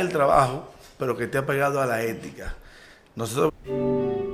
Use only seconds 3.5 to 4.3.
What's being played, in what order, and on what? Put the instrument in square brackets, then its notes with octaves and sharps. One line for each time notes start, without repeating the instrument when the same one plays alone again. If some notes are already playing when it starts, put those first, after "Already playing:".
[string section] C#3 F#3 B3 D4 A4 [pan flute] G4
[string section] A2 G3 B3 F#4